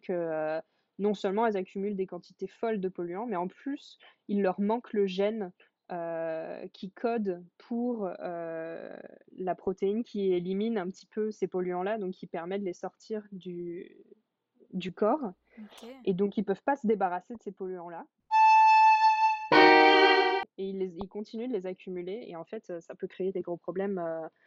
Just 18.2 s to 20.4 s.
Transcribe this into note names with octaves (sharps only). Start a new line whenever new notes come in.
A5
D#4 F#4 G4 A#4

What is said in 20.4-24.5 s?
Et ils, les, ils, continuent de les accumuler. Et en fait, ça peut créer des gros problèmes, euh,